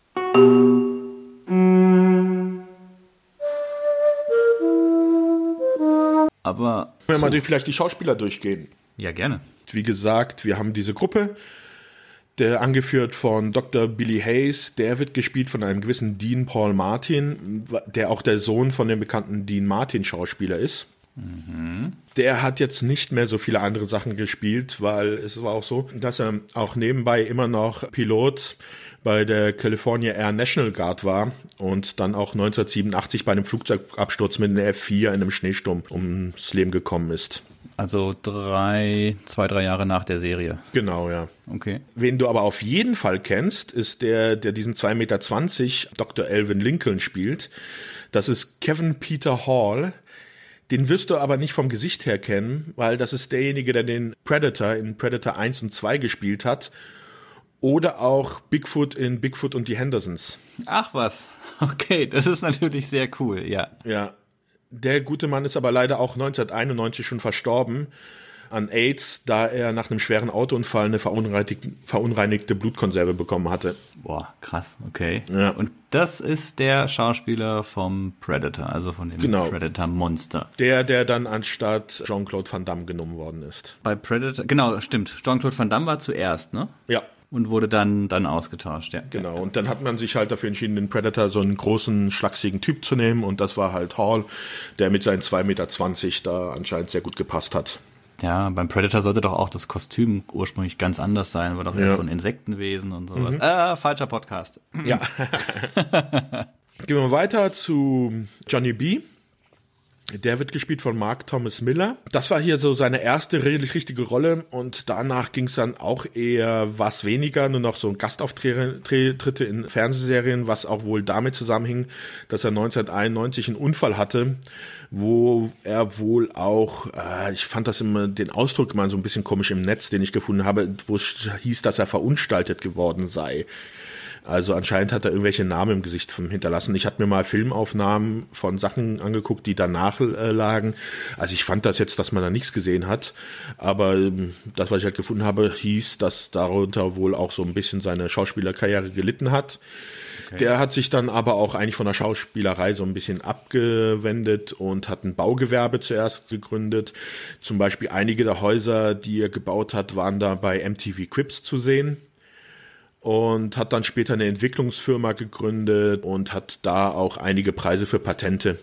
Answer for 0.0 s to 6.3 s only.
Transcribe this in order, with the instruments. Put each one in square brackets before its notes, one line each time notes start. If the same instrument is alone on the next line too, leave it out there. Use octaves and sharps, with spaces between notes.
[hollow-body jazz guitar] F#4
[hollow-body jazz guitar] B2 [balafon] G4
[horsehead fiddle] F#3
[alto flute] D5
A#4
E4
C5
D#4